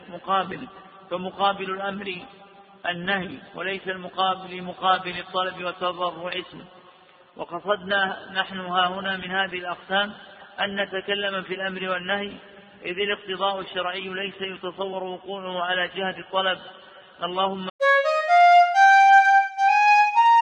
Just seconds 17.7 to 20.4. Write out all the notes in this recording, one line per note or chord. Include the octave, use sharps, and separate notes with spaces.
C#5
D#5
F5
G5
G5
G#5
A#5